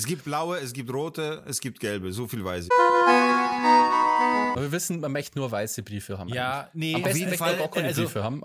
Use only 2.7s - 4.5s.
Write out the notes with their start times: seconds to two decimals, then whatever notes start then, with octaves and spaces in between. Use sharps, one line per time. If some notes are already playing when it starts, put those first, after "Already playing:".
Already playing: B4
2.79 F4
2.93 F4
3.07 B3 G#5
3.21 F#4
3.35 B3
3.50 B3
3.64 D#4 A#5
3.78 F#4
3.91 D#4 B5
4.05 D#4
4.19 B3
4.34 G#3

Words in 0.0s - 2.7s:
Es gibt blaue, es gibt rote, es gibt gelbe, so viel weiß ich.